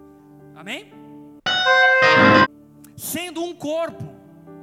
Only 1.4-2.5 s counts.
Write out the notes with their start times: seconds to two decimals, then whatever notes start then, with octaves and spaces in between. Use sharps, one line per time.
1.47 F#5
1.66 C5
2.03 A#4 D#5
2.17 C2 G#2
2.31 C#2 B4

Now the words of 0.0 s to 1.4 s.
Amém?